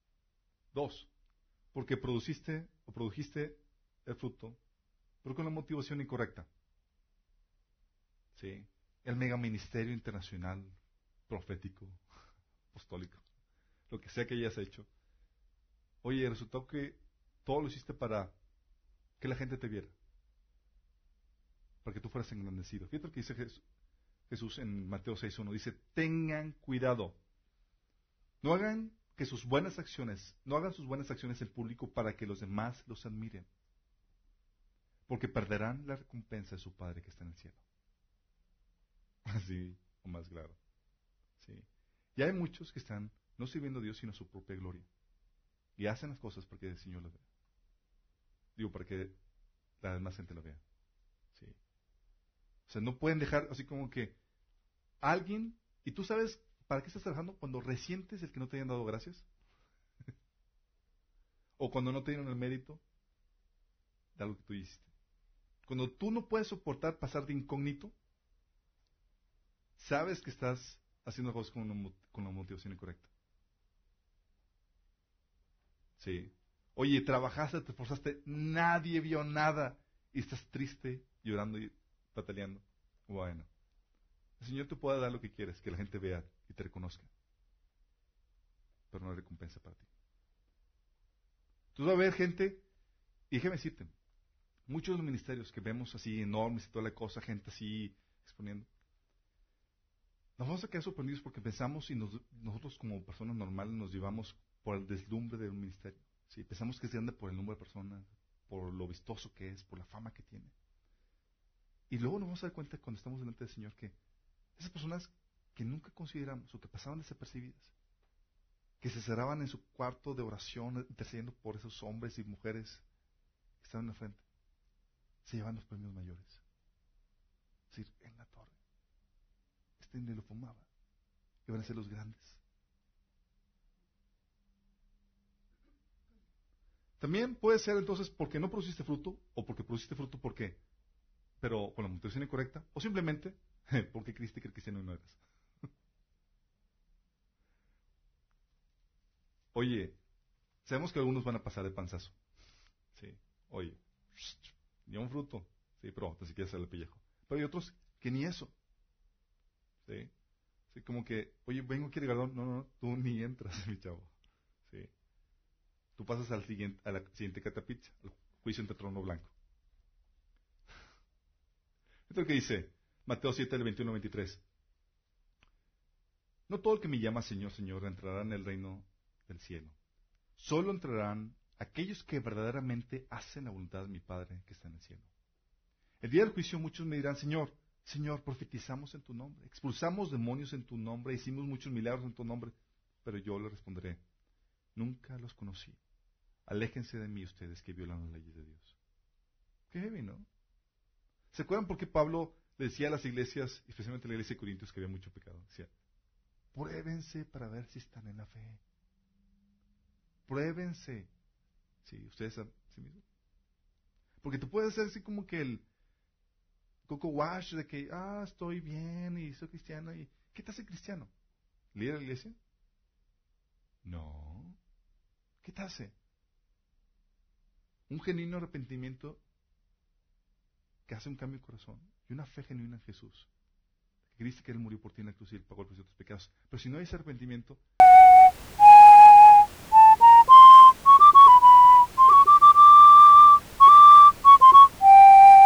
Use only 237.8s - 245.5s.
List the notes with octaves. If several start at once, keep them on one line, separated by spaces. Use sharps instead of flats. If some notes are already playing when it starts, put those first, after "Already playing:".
Already playing: F#5
G#5
A5
A#5
C6
C#6
D6
C#6
B5
B5
C6
D6
C#6
D6
D6
D6
C#6
D6
C#6
C6
C#6
G5